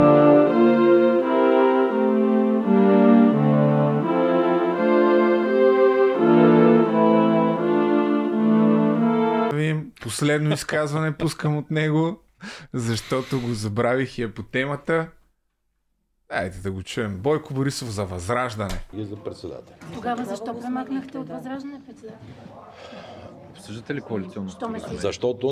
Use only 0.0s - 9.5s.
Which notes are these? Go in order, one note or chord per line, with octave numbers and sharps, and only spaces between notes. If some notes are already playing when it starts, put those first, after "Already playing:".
Already playing: D3 F3 A#3 D4 G4
A#3 F4 C5
C4 E4 G4 A#4
A3 C4 G4
G3 A#3 D4
D3 A3 C4
F3 C4 E4 A4
A3 D4 F4 C5
C4 G4 C5
E3 A#3 D4 F4 A4
E3 A3 C4 E4
A3 D4 F4
E3 A3 D4
A#3 E4 A4